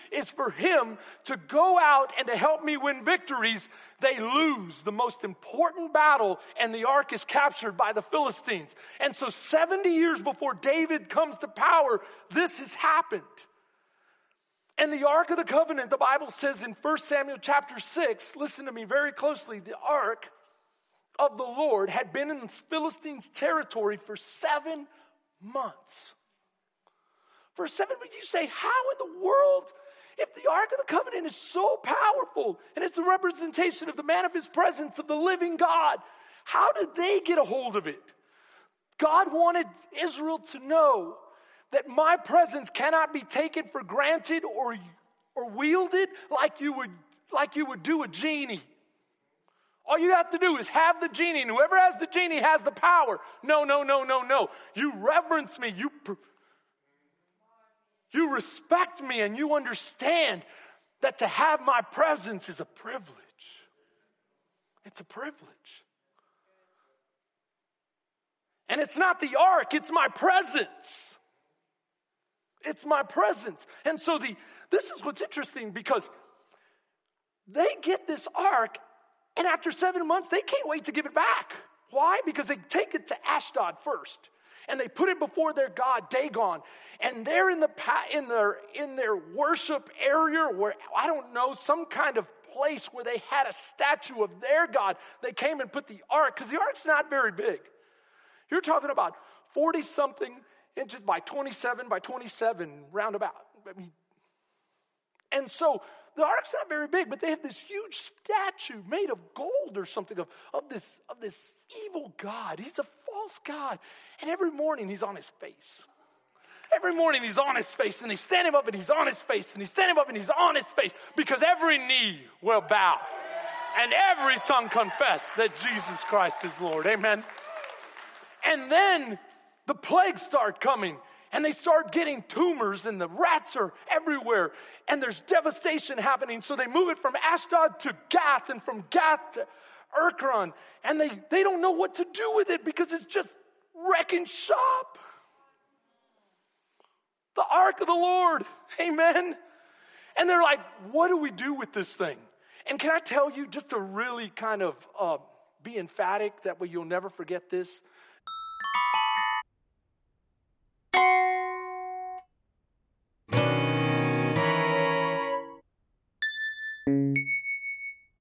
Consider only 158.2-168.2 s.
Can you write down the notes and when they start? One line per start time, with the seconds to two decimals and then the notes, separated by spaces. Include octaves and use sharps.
158.27 E6
158.60 C#6 A6
158.74 B5 D6 D#6 B6 C#7
158.94 A5 B5 B6 F#7
159.15 D#6 A6 A#6 C7 C#7
160.94 F#4 C6
163.33 B2 D#3 C#4 D4
164.36 E3 C#4 A#4 C#5 B5
166.22 A6
166.87 C#3
167.16 C#7